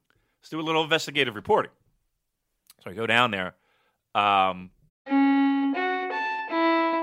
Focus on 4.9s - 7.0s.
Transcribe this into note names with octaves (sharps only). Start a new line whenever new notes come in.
C#4
F#4
A5
E4